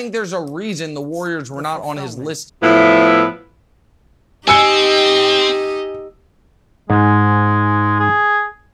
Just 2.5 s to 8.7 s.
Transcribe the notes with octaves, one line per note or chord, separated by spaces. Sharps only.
A2 F3 B3 E4
C4 D#4 G4 D#5 G#5 E6 C#7
G#2 G#3
G#4